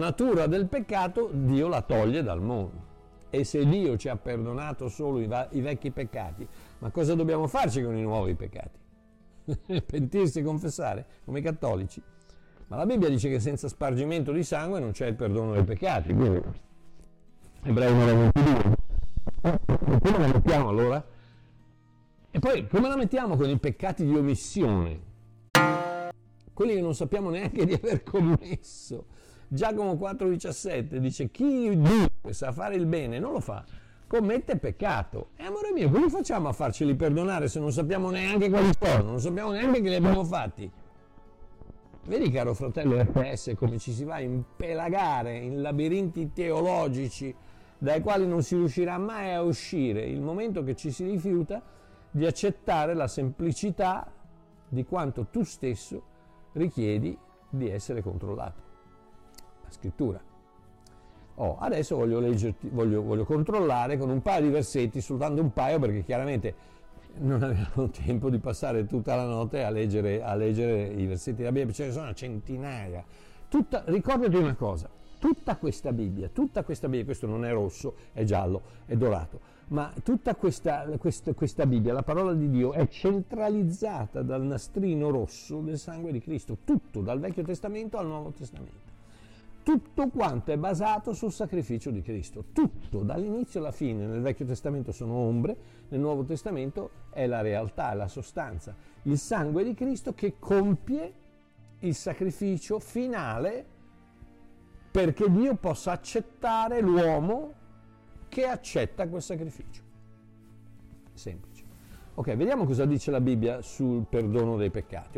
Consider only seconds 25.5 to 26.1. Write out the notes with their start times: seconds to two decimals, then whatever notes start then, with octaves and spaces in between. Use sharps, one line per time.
25.55 D#3 F3